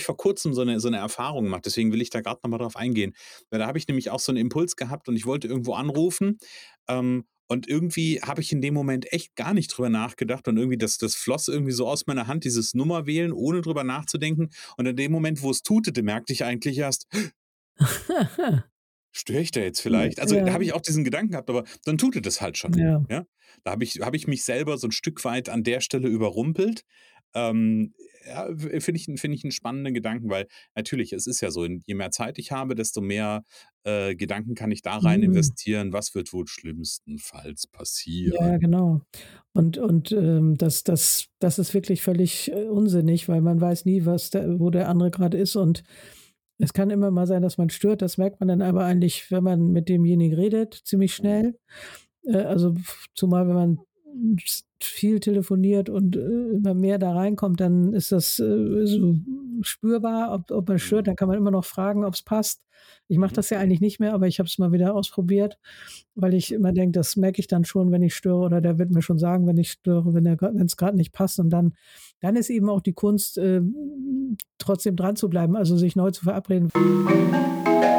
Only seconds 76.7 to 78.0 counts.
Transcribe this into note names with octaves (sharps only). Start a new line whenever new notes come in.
D#3 G3 E4 F4
D#3 F3 B3 E4 G4 D5
C4 D5 A5
B3 E4 G#4 E5 G#5
C5 D5 D#5 F5 G5 G#5